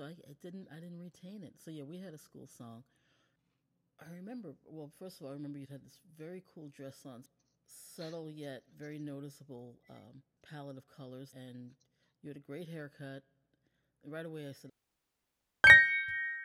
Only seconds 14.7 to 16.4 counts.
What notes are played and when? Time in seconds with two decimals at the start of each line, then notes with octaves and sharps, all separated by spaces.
15.64 G6
15.67 C#7
15.70 A#6